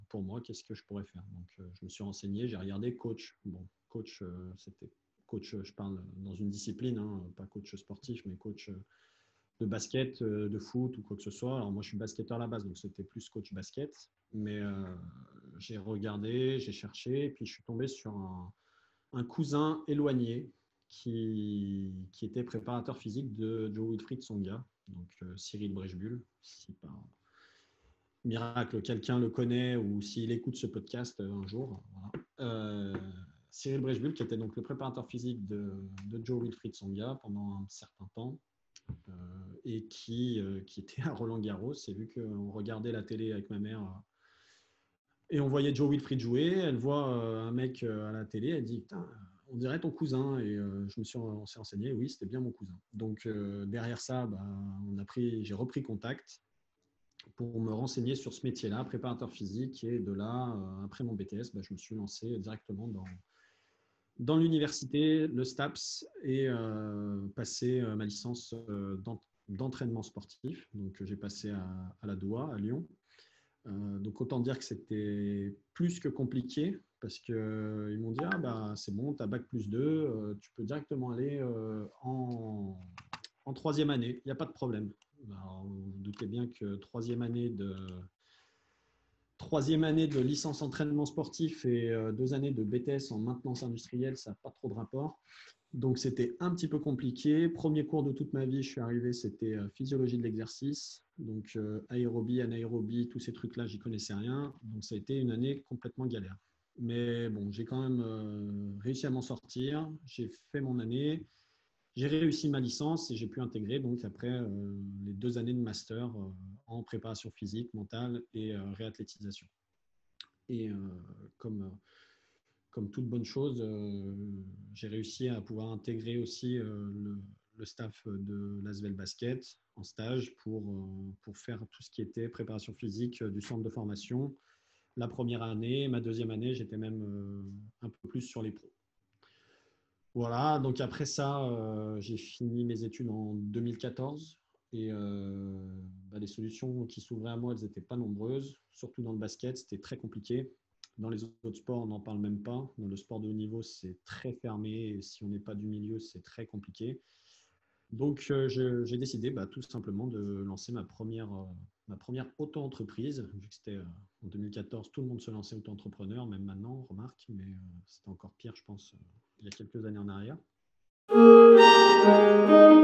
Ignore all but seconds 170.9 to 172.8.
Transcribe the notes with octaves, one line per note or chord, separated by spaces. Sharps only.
A#3 G#4
G4 A#5
G#3
D#4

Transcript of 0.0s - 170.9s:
pour moi? Qu'est-ce que je pourrais faire? Donc, euh, je me suis renseigné, j'ai regardé coach. Bon, coach, c'était coach, je parle dans une discipline, hein, pas coach sportif, mais coach de basket, de foot ou quoi que ce soit. Alors, moi, je suis basketteur à la base, donc c'était plus coach basket. Mais j'ai regardé, j'ai cherché, et puis je suis tombé sur un cousin éloigné qui, était préparateur physique de Joe Wilfried Songa, donc euh, Cyril Brechbull. Si par miracle quelqu'un le connaît ou s'il écoute ce podcast euh, un jour. Euh, Cyril Brechbull, qui était donc le préparateur physique de, Joe Wilfried Songa pendant un certain temps. et qui, qui, était à Roland Garros. Et vu qu'on regardait la télé avec ma mère et on voyait Joe Wilfried jouer, elle voit un mec à la télé, elle dit Putain, on dirait ton cousin. Et euh, je me suis renseigné, oui, c'était bien mon cousin. Donc euh, derrière ça, bah, on a pris, j'ai repris contact pour me renseigner sur ce métier-là, préparateur physique. Et de là, euh, après mon BTS, bah, je me suis lancé directement dans, dans l'université, le STAPS, et passé ma licence d'entraînement sportif. Donc j'ai passé à, à, la DOA à Lyon. Donc autant dire que c'était plus que compliqué parce qu'ils euh, m'ont dit Ah, bah, c'est bon, tu as bac plus 2, euh, tu peux directement aller euh, en, troisième année, il n'y a pas de problème. vous, vous doutez bien que troisième année de, troisième année de licence entraînement sportif et deux années de BTS en maintenance industrielle, ça n'a pas trop de rapport. Donc c'était un petit peu compliqué. Premier cours de toute ma vie, je suis arrivé, c'était euh, physiologie de l'exercice. Donc euh, aérobie, anaérobie, tous ces trucs-là, j'y connaissais rien. Donc ça a été une année complètement galère. Mais bon, j'ai quand même euh, réussi à m'en sortir. J'ai fait mon année. J'ai réussi ma licence et j'ai pu intégrer donc après les deux années de master en préparation physique, mentale et réathlétisation. Et comme comme toute bonne chose, euh, j'ai réussi à pouvoir intégrer aussi euh, le, staff de l'Asvel Basket en stage pour, euh, pour faire tout ce qui était préparation physique du centre de formation. La première année, ma deuxième année, j'étais même un peu plus sur les pros. Voilà, donc après ça, j'ai fini mes études en 2014 et bah, les solutions qui s'ouvraient à moi, elles n'étaient pas nombreuses, surtout dans le basket, c'était très compliqué. Dans les autres sports, on n'en parle même pas. Dans le sport de haut niveau, c'est très fermé. Si on n'est pas du milieu, c'est très compliqué. Donc, euh, j'ai décidé bah, tout simplement de lancer ma première, euh, première auto-entreprise. Vu que c'était euh, en 2014, tout le monde se lançait auto-entrepreneur, même maintenant, remarque, mais c'était encore pire, je pense, il y a quelques années en arrière.